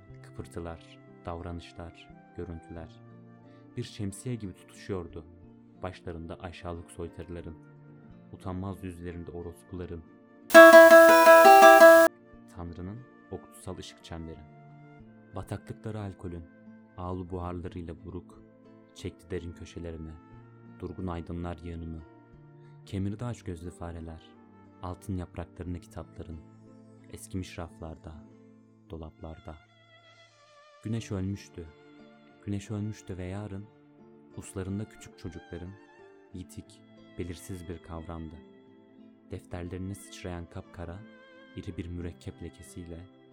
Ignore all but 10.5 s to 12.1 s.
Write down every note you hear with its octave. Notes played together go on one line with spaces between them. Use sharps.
E4 C#6
E4
E4
B4
E4
G4
E4 D6
E4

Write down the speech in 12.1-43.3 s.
Tanrı'nın o kutsal ışık çemberi. Bataklıkları alkolün, ağlı buharlarıyla buruk, çekti derin köşelerine, durgun aydınlar yanını. Kemirdi aç gözlü fareler, altın yapraklarını kitapların, eskimiş raflarda, dolaplarda. Güneş ölmüştü, güneş ölmüştü ve yarın, uslarında küçük çocukların, yitik, belirsiz bir kavramdı. Defterlerine sıçrayan kapkara, iri bir mürekkep lekesiyle